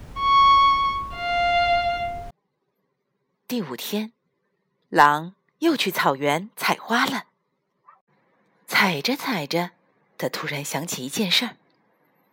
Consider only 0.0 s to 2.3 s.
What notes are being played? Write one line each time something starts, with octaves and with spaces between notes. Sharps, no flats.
C#6
F5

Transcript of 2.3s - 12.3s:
第五天，狼又去草原采花了。采着采着，他突然想起一件事儿。